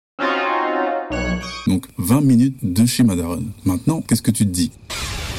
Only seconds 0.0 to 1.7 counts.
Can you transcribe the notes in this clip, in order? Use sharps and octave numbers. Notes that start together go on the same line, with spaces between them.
C4 C#4 D#4 F4 F#4
B1 C#5 F#6
C#6 D#6 G6 D7